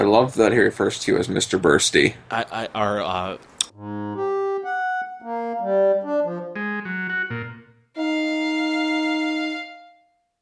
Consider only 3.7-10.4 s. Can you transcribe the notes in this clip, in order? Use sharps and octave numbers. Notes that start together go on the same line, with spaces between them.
G#2
G4
F#5
A#3
G3
D4
F3
G#3
F#3
F#4
A#2
D#4 F5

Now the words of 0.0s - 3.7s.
love that he refers to you as Mr. Bursty. I, I, our uh,